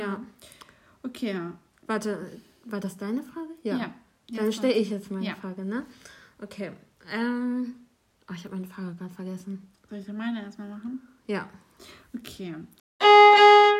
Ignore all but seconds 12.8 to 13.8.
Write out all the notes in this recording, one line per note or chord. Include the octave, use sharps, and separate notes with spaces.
G#4
G#4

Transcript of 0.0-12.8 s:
Ja. Okay. Warte, war das deine Frage? Ja. ja Dann stelle ich jetzt meine ja. Frage, ne? Okay. Ähm, oh, ich habe meine Frage gerade vergessen. Soll ich meine erstmal machen? Ja. Okay.